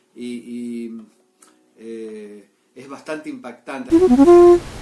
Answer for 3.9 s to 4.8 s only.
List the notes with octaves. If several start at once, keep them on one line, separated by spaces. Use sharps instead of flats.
E4
F#4
B3
C#4
F4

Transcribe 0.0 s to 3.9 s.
y, eh, es bastante impactante.